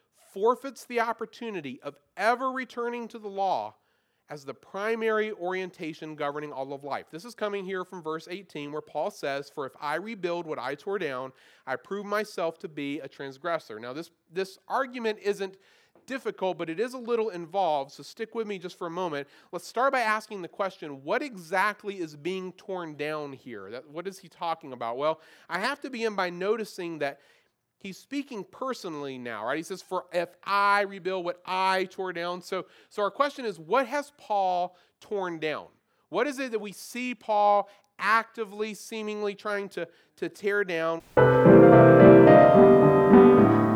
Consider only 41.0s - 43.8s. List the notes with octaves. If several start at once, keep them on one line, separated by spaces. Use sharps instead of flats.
C3 A4 B4
E3 G3 A#3 C5 D5
F5
C3 D5 E5
E3 G3 A#3 D5 E5
D3 D#5 F5
G3 B3
D3
G3 B3
A2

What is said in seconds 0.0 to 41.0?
forfeits the opportunity of ever returning to the law as the primary orientation governing all of life. This is coming here from verse 18, where Paul says, For if I rebuild what I tore down, I prove myself to be a transgressor. Now, this, this argument isn't difficult, but it is a little involved, so stick with me just for a moment. Let's start by asking the question what exactly is being torn down here? That, what is he talking about? Well, I have to begin by noticing that he's speaking personally now, right? He says, For if I rebuild what I tore down. So, so our question is, what has Paul torn down? What is it that we see Paul actively, seemingly trying to, to tear down?